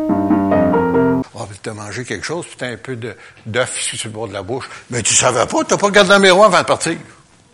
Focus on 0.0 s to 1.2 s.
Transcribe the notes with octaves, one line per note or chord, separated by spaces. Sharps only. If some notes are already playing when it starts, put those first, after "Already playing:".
Already playing: D#4
G2
G2
F2 D#5
F2 A#4
C3 A#4